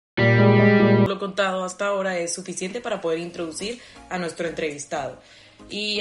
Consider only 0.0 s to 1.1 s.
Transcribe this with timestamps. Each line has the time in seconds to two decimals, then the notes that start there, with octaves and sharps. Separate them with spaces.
0.18 A#2 G3
0.38 G#3
0.59 G#3
0.79 A#2